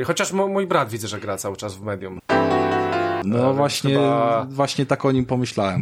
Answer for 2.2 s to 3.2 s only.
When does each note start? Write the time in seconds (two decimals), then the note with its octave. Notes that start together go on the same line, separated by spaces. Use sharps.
2.29 G2 E3 A3 C4 G4
2.51 F#4
2.71 F#4
2.92 F4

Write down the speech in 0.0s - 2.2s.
Chociaż mój brat widzę, że gra cały czas w Medium.